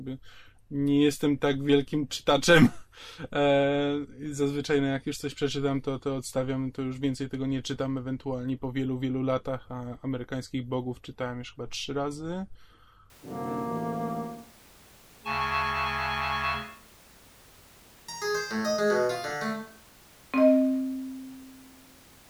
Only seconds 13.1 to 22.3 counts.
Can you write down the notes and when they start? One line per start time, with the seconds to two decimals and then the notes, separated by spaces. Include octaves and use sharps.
13.24 C2 F#2 D3 A#3
13.66 A1 D2
15.25 D2 C#3 G#5 A5 C#6
18.09 A#5
18.22 G#4
18.35 C5
18.51 A2
18.65 D#5
18.78 G#3
18.90 B2
19.09 F4
19.24 D3
19.41 A3
20.34 C4 D#5